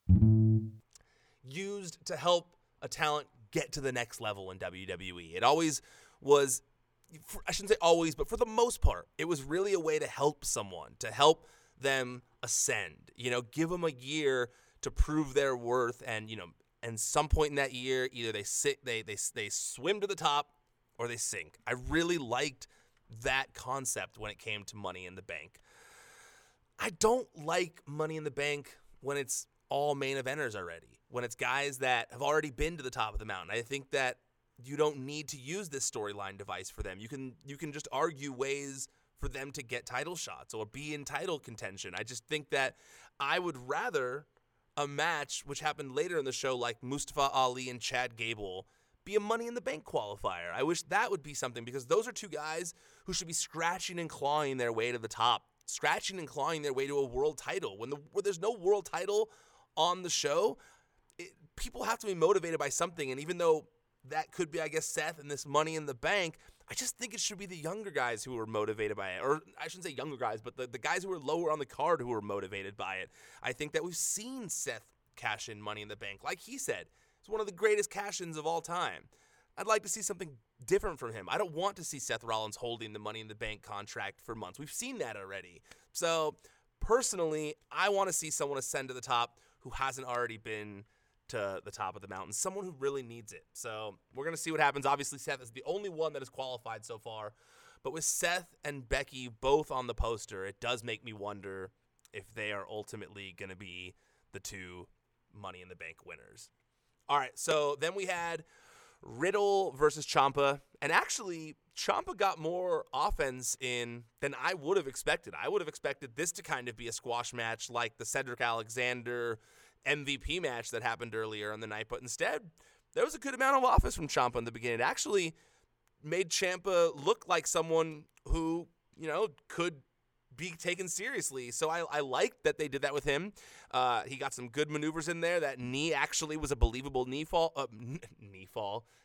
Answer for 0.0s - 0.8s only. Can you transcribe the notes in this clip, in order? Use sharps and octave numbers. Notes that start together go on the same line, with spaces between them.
F#2
G#2
A2